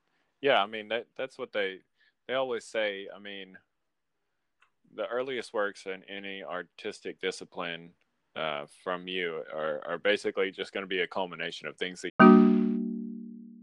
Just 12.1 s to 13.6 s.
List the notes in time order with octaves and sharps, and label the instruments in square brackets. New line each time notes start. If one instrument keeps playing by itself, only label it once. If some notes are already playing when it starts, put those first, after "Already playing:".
[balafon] G3 A#3 D4 F#4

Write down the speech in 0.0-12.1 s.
yeah. I mean that that's what they they always say. I mean, the earliest works in any artistic discipline uh, from you are are basically just going to be a culmination of things that